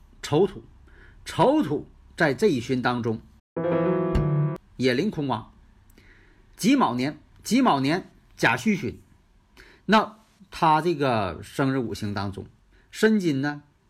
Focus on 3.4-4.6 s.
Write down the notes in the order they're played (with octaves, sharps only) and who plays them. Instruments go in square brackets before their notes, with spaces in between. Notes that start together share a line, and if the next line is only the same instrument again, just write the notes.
[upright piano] E3
F3
E3
F#3
[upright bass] D3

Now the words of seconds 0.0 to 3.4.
丑土，丑土在这一旬当中